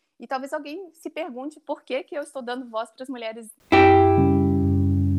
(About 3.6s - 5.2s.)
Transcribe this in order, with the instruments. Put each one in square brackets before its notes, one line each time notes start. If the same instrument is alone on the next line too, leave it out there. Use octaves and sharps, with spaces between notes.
[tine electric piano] F#2 [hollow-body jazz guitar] E4 G4
[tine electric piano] C#3 G3 C#4
F#2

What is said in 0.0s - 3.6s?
E talvez alguém se pergunte por que, que eu estou dando voz para as mulheres,